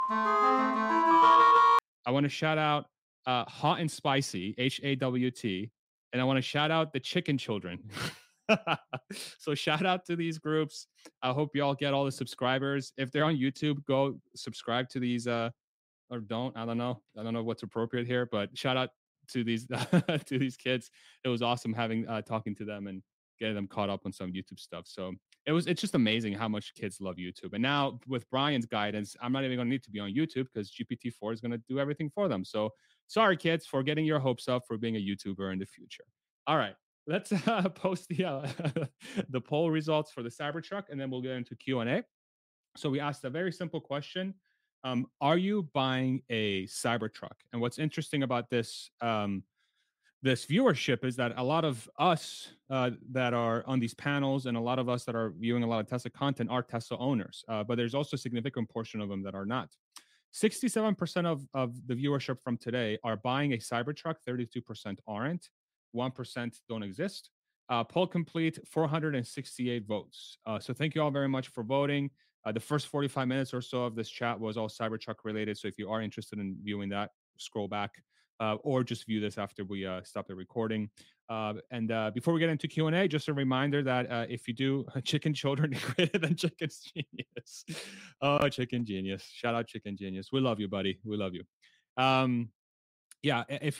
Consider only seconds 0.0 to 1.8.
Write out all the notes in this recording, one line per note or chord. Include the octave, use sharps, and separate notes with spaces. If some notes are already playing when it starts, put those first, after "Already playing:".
Already playing: C6
A3
G#4
C4
A3
A3
E4 B5
E4 D6
A#4 C#6
A#4
A#4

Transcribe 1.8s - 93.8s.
I want to shout out uh, Hot and Spicy, H A W T. And I want to shout out the chicken children. so shout out to these groups. I hope y'all get all the subscribers. If they're on YouTube, go subscribe to these uh or don't. I don't know. I don't know what's appropriate here, but shout out to these to these kids. It was awesome having uh, talking to them and getting them caught up on some YouTube stuff. So it was it's just amazing how much kids love YouTube. And now with Brian's guidance, I'm not even going to need to be on YouTube because GPT-4 is going to do everything for them. So sorry, kids, for getting your hopes up for being a YouTuber in the future. All right, let's uh, post the uh, the poll results for the Cybertruck, and then we'll get into Q and A. So we asked a very simple question um, are you buying a Cybertruck? And what's interesting about this um, this viewership is that a lot of us uh, that are on these panels and a lot of us that are viewing a lot of Tesla content are Tesla owners, uh, but there's also a significant portion of them that are not. 67% of, of the viewership from today are buying a Cybertruck, 32% aren't, 1% don't exist. Uh, poll complete, 468 votes. Uh, so thank you all very much for voting. Uh, the first 45 minutes or so of this chat was all Cybertruck related. So if you are interested in viewing that, scroll back uh, or just view this after we uh, stop the recording. Uh, and uh, before we get into Q and A, just a reminder that uh, if you do Chicken Children greater than Chicken Genius, oh Chicken Genius, shout out Chicken Genius, we love you, buddy, we love you. Um, yeah, if